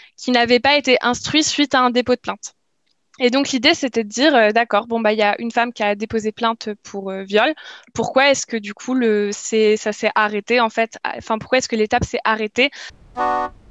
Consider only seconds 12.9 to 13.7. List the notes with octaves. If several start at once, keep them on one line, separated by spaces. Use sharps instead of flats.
B3 D4 F#4